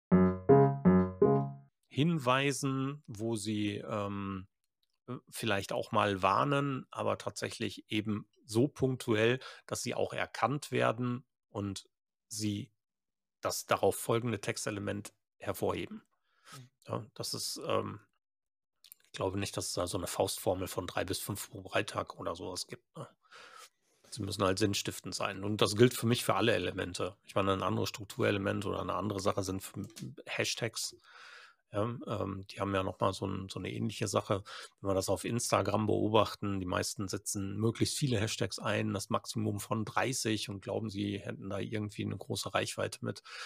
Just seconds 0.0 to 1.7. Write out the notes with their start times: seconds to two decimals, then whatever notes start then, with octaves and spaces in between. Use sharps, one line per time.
0.12 F#2
0.49 C#3 G#3
0.85 F#2
1.22 C#3 G#3